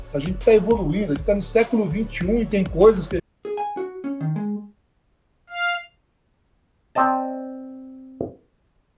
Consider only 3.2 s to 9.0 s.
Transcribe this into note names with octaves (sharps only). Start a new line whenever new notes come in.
G#4
G#5
F#4
C#4
D#3
G#3
F5
C4 D5 D#5 A5